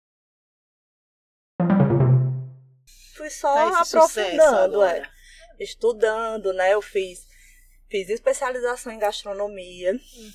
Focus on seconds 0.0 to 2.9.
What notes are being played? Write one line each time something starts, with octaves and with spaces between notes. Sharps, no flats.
F3
G3
C#3
A#2
C3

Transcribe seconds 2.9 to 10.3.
fui só Tá aprofundando, é, estudando, né? Eu fiz fiz especialização em gastronomia, Uhum.